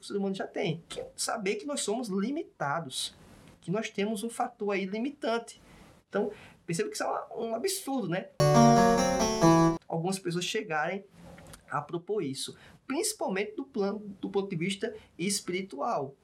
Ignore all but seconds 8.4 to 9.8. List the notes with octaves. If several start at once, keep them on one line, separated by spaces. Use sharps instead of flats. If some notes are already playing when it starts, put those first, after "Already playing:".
Already playing: D3 F#4
A#3
F#3
C4
A3
E3